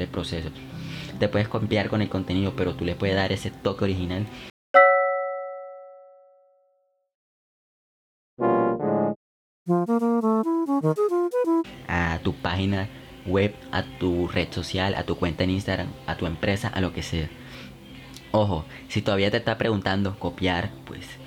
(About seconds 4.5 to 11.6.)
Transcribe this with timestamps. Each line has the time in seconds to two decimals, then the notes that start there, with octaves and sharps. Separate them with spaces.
4.74 C#5 F#5 E6 B6
8.40 A#1 B2 G3 A#3 C#4 F4
8.80 A2 D3 F3 G#3
9.67 F3
9.87 A#3
10.00 A#3
10.22 A3
10.45 E4
10.67 C#4
10.82 D#3
10.97 G#4
11.10 F4
11.32 B4
11.46 E4